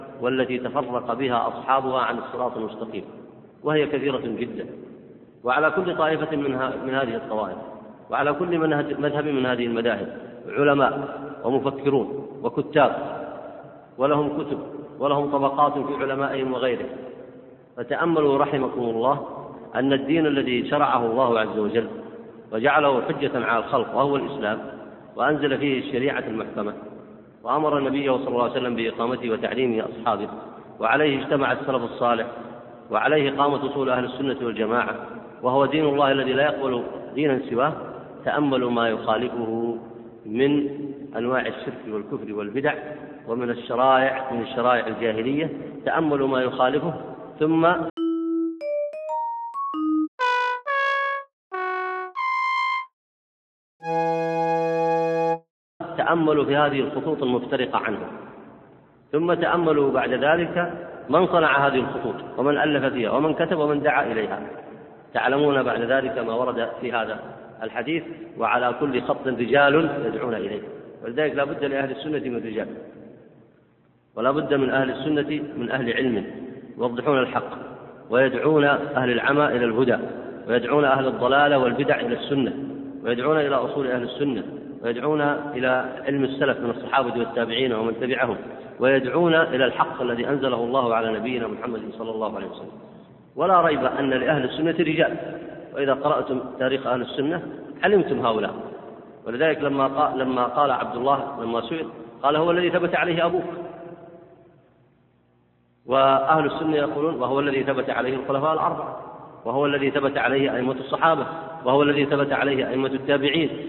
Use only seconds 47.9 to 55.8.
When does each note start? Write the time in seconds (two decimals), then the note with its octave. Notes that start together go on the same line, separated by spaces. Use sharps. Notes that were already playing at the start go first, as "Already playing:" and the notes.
47.97 E4
48.61 D5
48.93 D#5
49.09 A#5
49.54 C#6
49.74 D#4
50.19 B4
50.67 C#5
51.53 F#4
52.16 C6
53.83 E3 G#5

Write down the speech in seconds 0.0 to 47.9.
والتي تفرق بها أصحابها عن الصراط المستقيم. وهي كثيرة جدا. وعلى كل طائفة من, من هذه الطوائف. وعلى كل مذهب من هذه المذاهب علماء ومفكرون وكتاب ولهم كتب ولهم طبقات في علمائهم وغيرهم. فتأملوا رحمكم الله أن الدين الذي شرعه الله عز وجل وجعله حجة على الخلق وهو الإسلام وأنزل فيه الشريعة المحكمة وأمر النبي صلى الله عليه وسلم بإقامته وتعليمه أصحابه وعليه اجتمع السلف الصالح وعليه قامت أصول أهل السنة والجماعة وهو دين الله الذي لا يقبل دينا سواه تأملوا ما يخالفه من أنواع الشرك والكفر والبدع ومن الشرائع من الشرائع الجاهلية تأملوا ما يخالفه ثم